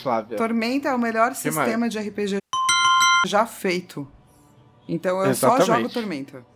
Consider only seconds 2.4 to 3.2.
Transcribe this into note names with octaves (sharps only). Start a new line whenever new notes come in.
C6
F6 C7 G7
C6
F6 C7 G7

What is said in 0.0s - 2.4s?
Flávia? Tormenta é o melhor que sistema mais? de RPG